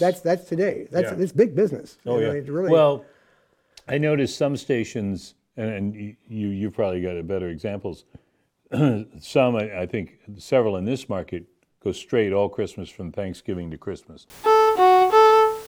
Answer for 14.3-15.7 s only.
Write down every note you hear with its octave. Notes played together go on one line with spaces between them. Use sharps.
A4
F#4
A4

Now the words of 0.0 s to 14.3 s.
That's that's today. That's Yeah. it's big business. Oh You know, yeah. it really- well, I noticed some stations, and, and y- you you probably got better examples. some, I, I think, several in this market go straight all Christmas from Thanksgiving to Christmas.